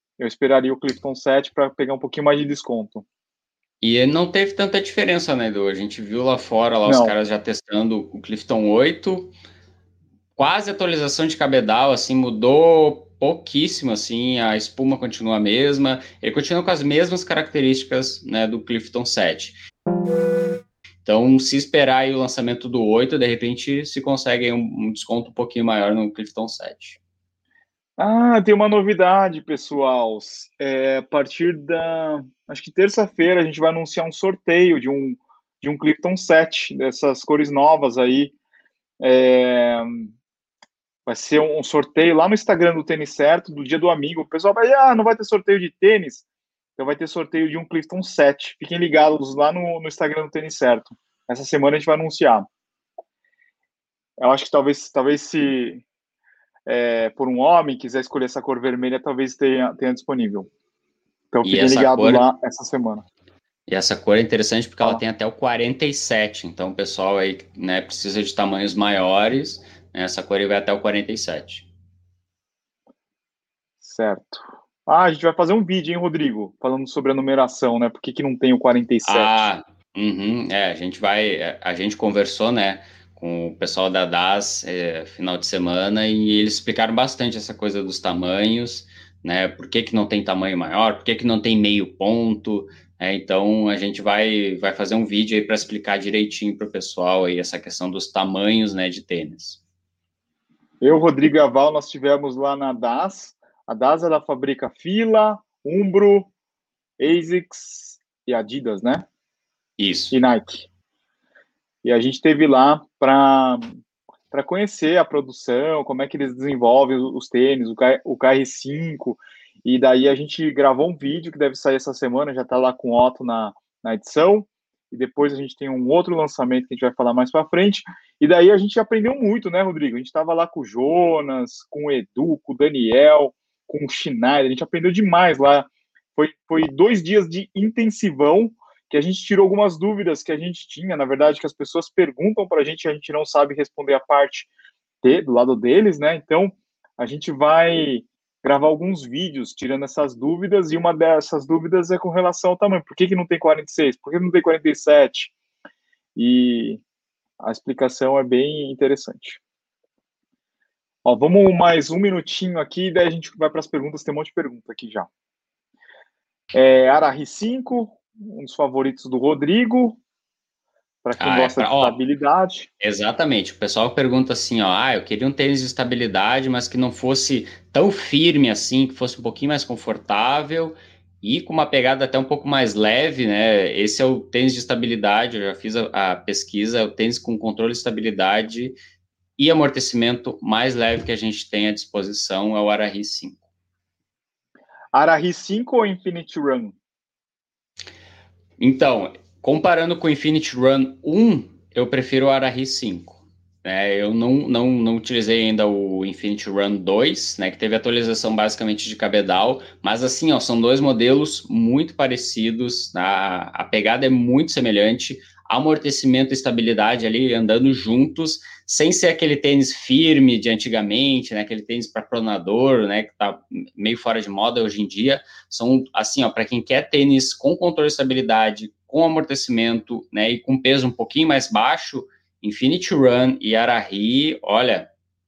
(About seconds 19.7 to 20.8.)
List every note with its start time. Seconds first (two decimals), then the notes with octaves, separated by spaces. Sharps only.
19.87 F3 G3 F4
20.07 B4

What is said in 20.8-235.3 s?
Então, se esperar o lançamento do 8, de repente se consegue um, um desconto um pouquinho maior no Clifton 7. Ah, tem uma novidade, pessoal. É, a partir da. Acho que terça-feira a gente vai anunciar um sorteio de um, de um Clifton 7, dessas cores novas aí. É, vai ser um sorteio lá no Instagram do Tênis Certo, do Dia do Amigo. O pessoal vai, ah, não vai ter sorteio de tênis? Então vai ter sorteio de um Clifton 7. Fiquem ligados lá no, no Instagram do Tênis Certo. Essa semana a gente vai anunciar. Eu acho que talvez, talvez se é, por um homem quiser escolher essa cor vermelha, talvez tenha, tenha disponível. Então fiquem ligados cor... lá essa semana. E essa cor é interessante porque ela tem até o 47, então o pessoal aí né, precisa de tamanhos maiores, essa cor aí vai até o 47. Certo. Ah, a gente vai fazer um vídeo, hein, Rodrigo? Falando sobre a numeração, né? Por que, que não tem o 47? Ah, uhum, é, a gente vai. A gente conversou, né? com o pessoal da DAS é, final de semana e eles explicaram bastante essa coisa dos tamanhos, né? Por que, que não tem tamanho maior, por que, que não tem meio ponto. É, então a gente vai, vai fazer um vídeo aí para explicar direitinho para o pessoal aí essa questão dos tamanhos né, de tênis. Eu, Rodrigo e a Val, nós tivemos lá na DAS. A DAS ela fabrica Fila, Umbro, ASICS e Adidas, né? Isso. E Nike. E a gente teve lá para para conhecer a produção, como é que eles desenvolvem os tênis, o, o KR5, e daí a gente gravou um vídeo que deve sair essa semana, já está lá com o Otto na, na edição, e depois a gente tem um outro lançamento que a gente vai falar mais para frente, e daí a gente aprendeu muito, né, Rodrigo? A gente estava lá com o Jonas, com o Edu, com o Daniel, com o Schneider, a gente aprendeu demais lá, foi, foi dois dias de intensivão, que a gente tirou algumas dúvidas que a gente tinha, na verdade, que as pessoas perguntam para a gente, a gente não sabe responder a parte de, do lado deles, né? Então, a gente vai gravar alguns vídeos tirando essas dúvidas, e uma dessas dúvidas é com relação ao tamanho. Por que, que não tem 46? Por que não tem 47? E a explicação é bem interessante. Ó, vamos mais um minutinho aqui, daí a gente vai para as perguntas. Tem um monte de pergunta aqui já. É, Arahi 5, um dos favoritos do Rodrigo. Para quem ah, é gosta é pra, de estabilidade. Ó, exatamente. O pessoal pergunta assim: ó, ah, eu queria um tênis de estabilidade, mas que não fosse tão firme assim, que fosse um pouquinho mais confortável e com uma pegada até um pouco mais leve, né? Esse é o tênis de estabilidade. Eu já fiz a, a pesquisa, é o tênis com controle de estabilidade e amortecimento mais leve que a gente tem à disposição é o Arahi 5. Arahi 5 ou Infinity Run? Então, comparando com o Infinity Run 1, eu prefiro o Arahi 5. É, eu não, não, não utilizei ainda o Infinity Run 2, né, que teve atualização basicamente de cabedal, mas assim, ó, são dois modelos muito parecidos, a, a pegada é muito semelhante, amortecimento e estabilidade ali andando juntos, sem ser aquele tênis firme de antigamente, né, aquele tênis para pronador, né, que está meio fora de moda hoje em dia, são assim, ó, para quem quer tênis com controle de estabilidade, com amortecimento, né, e com peso um pouquinho mais baixo, Infinity Run e Arahi, olha,